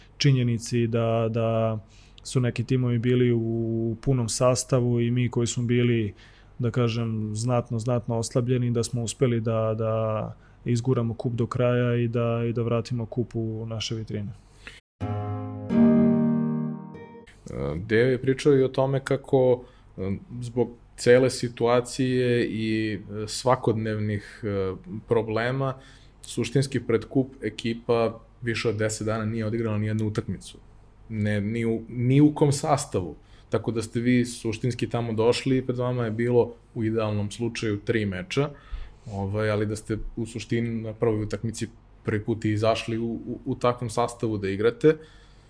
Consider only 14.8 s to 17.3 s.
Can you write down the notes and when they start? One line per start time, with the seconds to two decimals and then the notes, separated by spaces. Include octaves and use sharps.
15.01 G#2 C4
15.70 D#3 G3 A#3
16.94 A#4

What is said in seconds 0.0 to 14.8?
činjenici da, da su neki timovi bili u punom sastavu i mi koji smo bili da kažem znatno znatno oslabljeni da smo uspeli da da izguramo kup do kraja i da i da vratimo kup u naše vitrine.